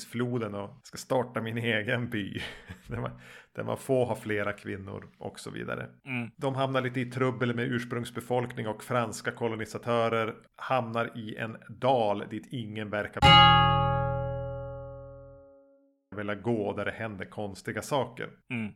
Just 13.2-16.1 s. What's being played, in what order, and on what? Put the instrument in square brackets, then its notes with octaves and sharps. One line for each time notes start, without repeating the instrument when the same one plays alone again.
[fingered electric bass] E1 E3 [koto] C#4 G#4 C#5